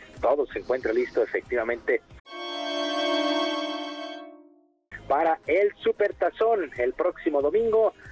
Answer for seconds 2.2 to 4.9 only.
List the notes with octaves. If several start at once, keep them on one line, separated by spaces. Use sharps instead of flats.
D4 D#4 F4 E5 C#6 G6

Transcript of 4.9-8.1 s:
para el Super Tazón el próximo domingo.